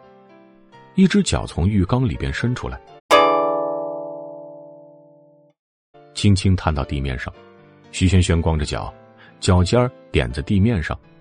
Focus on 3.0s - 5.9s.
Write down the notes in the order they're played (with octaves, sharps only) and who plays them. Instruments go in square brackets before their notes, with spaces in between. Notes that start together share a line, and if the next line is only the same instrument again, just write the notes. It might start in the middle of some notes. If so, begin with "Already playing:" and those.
[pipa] D3 E3 G#4 D5